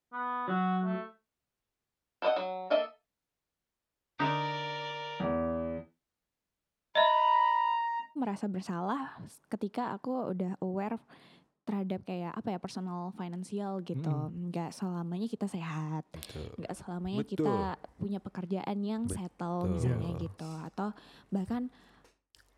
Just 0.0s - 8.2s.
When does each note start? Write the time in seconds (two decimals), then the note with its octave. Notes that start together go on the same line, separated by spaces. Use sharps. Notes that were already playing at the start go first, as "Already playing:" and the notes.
0.13 B3
0.48 F#3 F#4
0.84 A3
2.22 A4 B4 C5 D#5 F#5
2.36 F#3
2.70 A#3 A4 D#5 E5 A5
4.19 D3 D#4 A#4 D5 E5
5.20 E2
6.95 D#5 E5 A#5 B5